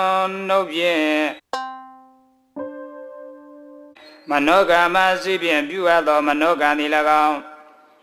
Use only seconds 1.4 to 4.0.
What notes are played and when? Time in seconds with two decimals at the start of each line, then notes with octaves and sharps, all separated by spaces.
1.53 C4
2.56 D4 C5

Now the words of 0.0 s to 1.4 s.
နှုတ်ဖြင့်